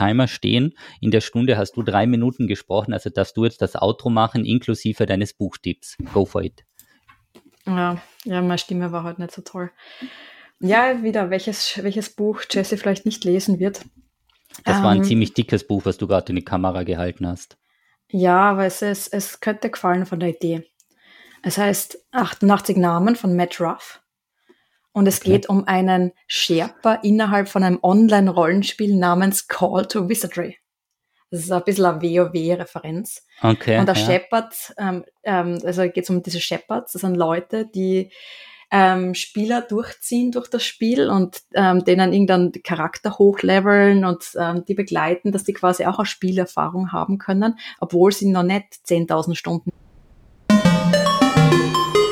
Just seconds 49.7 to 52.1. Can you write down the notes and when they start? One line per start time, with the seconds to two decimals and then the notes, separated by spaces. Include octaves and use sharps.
50.50 G#3
50.65 F3
50.93 D5
51.06 C#6
51.22 C4
51.37 D#3
51.52 F4
51.74 C6
51.95 G#4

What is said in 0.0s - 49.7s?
Timer stehen. In der Stunde hast du drei Minuten gesprochen, also darfst du jetzt das Outro machen, inklusive deines Buchtipps. Go for it. Ja, ja, meine Stimme war heute nicht so toll. Ja, wieder, welches, welches Buch Jesse vielleicht nicht lesen wird. Das war ein Ähm, ziemlich dickes Buch, was du gerade in die Kamera gehalten hast. Ja, aber es, ist, es könnte gefallen von der Idee. Es heißt 88 Namen von Matt Ruff. Und es geht um einen Sherpa innerhalb von einem Online-Rollenspiel namens Call to Wizardry. Das ist ein bisschen eine WoW-Referenz. Okay. Und der ja. Shepard, ähm, ähm, also geht es um diese Shepherds, das sind Leute, die ähm, Spieler durchziehen durch das Spiel und ähm, denen irgendeinen Charakter hochleveln und ähm, die begleiten, dass die quasi auch eine Spielerfahrung haben können, obwohl sie noch nicht 10.000 Stunden